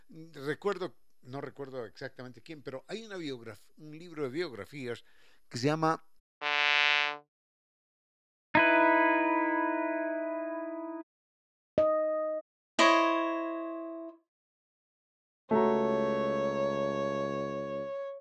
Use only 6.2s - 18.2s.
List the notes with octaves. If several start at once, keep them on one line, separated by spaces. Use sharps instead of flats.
D3
D#4 E4 B4
D#5
E4 C5 C#5 D#5
C#2 A3 F#4 C#5 A#5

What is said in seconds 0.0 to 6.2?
Recuerdo, no recuerdo exactamente quién, pero hay una un libro de biografías que se llama